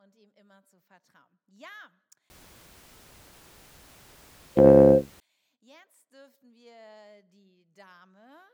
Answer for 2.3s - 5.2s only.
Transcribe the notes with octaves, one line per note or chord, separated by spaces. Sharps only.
C#2 C5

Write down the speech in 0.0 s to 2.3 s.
Und ihm immer zu vertrauen. Ja,